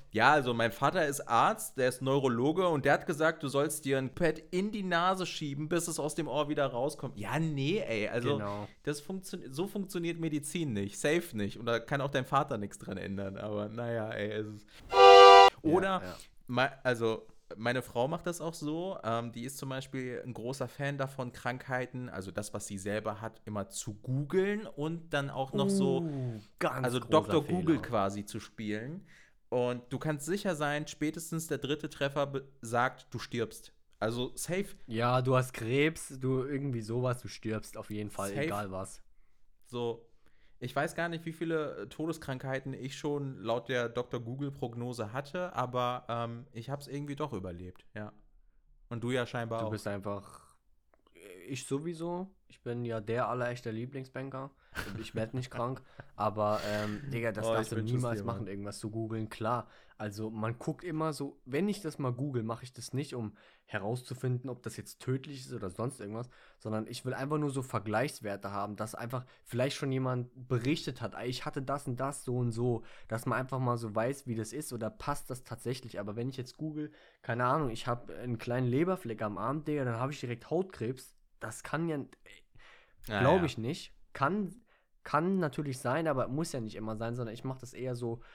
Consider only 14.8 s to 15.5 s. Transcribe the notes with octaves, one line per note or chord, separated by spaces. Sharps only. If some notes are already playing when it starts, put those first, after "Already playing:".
G4 B4 F5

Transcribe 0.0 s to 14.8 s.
Ja, also mein Vater ist Arzt, der ist Neurologe und der hat gesagt, du sollst dir ein Pad in die Nase schieben, bis es aus dem Ohr wieder rauskommt. Ja, nee, ey, also Genau. das funktio so funktioniert Medizin nicht, safe nicht. Und da kann auch dein Vater nichts dran ändern. Aber naja, ey, es ist.